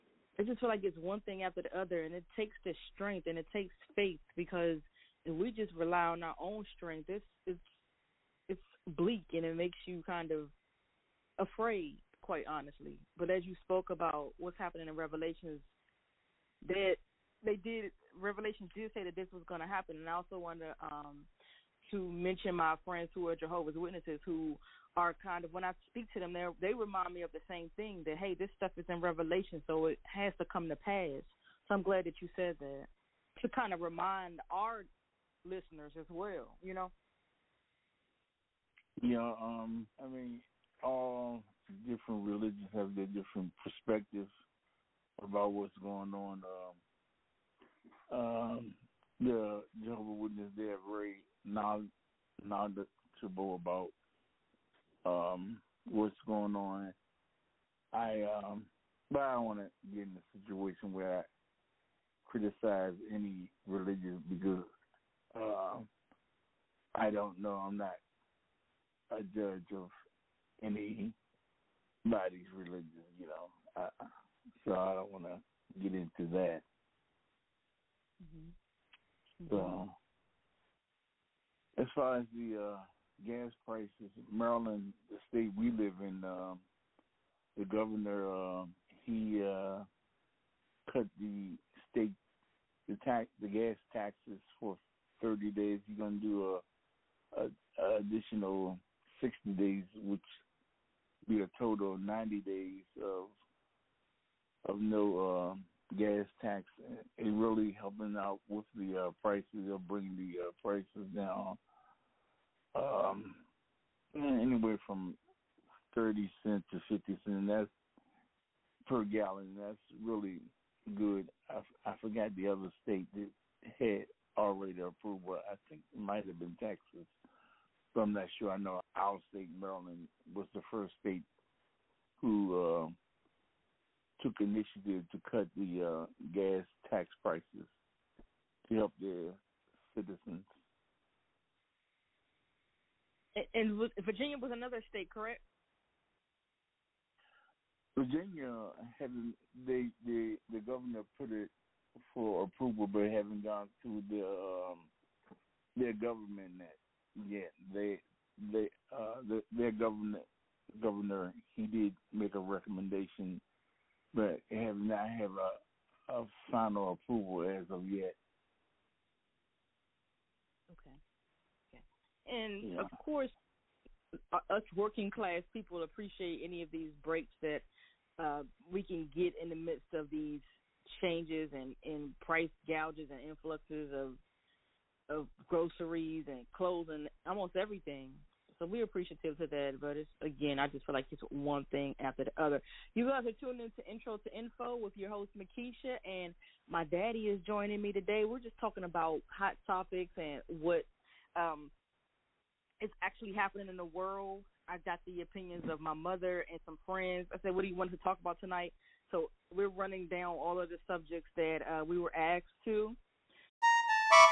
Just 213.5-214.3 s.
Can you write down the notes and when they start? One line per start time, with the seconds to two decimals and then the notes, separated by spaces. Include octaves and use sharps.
213.63 A#5
213.89 A5
214.11 E5 B5 C#6 D6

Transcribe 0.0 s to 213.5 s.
I just feel like it's one thing after the other, and it takes the strength and it takes faith because if we just rely on our own strength, it's it's it's bleak and it makes you kind of afraid, quite honestly. But as you spoke about what's happening in Revelations, that they did Revelations did say that this was going to happen, and I also want to um, to mention my friends who are Jehovah's Witnesses who are kind of when I speak to them, they they remind me of the same thing that hey, this stuff is in Revelation, so it has to come to pass. So I'm glad that you said that to kind of remind our listeners as well. You know. Yeah, um, I mean, all different religions have their different perspectives about what's going on. Um, um, the Jehovah Witnesses they are very knowledgeable about um, what's going on. I um, but I don't want to get in a situation where I criticize any religion because uh, I don't know. I'm not a judge of anybody's religion, you know. I, so I don't want to get into that. Mm-hmm. So, as far as the uh, gas prices, Maryland, the state we live in, um, the governor uh, he uh, cut the state the tax the gas taxes for thirty days. He's going to do a, a, a additional sixty days, which be a total of ninety days of of no uh, gas tax. It really helping out with the uh, prices. They'll bring the uh, prices down um, anywhere from thirty cents to fifty cents. That's per gallon. That's really good. I, forgot the other state that had already approved. Well, I think it might have been Texas. But I'm not sure. I know our state, Maryland, was the first state who uh, took initiative to cut the uh, gas tax prices to help their citizens. And Virginia was another state, correct? Virginia haven't they the the governor put it for approval, but haven't gone through the um, their government yet. They they uh the, their government governor he did make a recommendation, but have not have a a final approval as of yet. Okay. And yeah. of course, us working class people appreciate any of these breaks that uh, we can get in the midst of these changes and, and price gouges and influxes of of groceries and clothes and almost everything. So we're appreciative to that, but it's again, I just feel like it's one thing after the other. You guys are tuning into Intro to Info with your host Mikeisha, and my daddy is joining me today. We're just talking about hot topics and what um, is actually happening in the world I got the opinions of my mother and some friends. I said, "What do you want to talk about tonight?" So we're running down all of the subjects that uh, we were asked to.